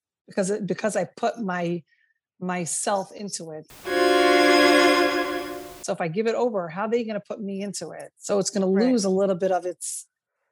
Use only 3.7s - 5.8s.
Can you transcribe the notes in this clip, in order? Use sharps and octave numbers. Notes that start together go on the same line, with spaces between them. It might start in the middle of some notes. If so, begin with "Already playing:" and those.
D4 F4 F#4 C5 G#6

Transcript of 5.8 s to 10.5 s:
So if I give it over, how are they going to put me into it? So it's going to Right. lose a little bit of its